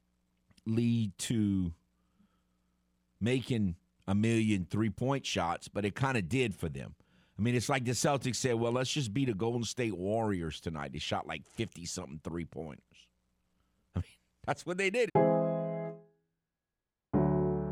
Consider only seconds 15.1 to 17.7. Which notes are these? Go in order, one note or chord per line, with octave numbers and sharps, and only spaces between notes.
E3 G#3 C4 E4 G#4
D2 D3 F#3 A3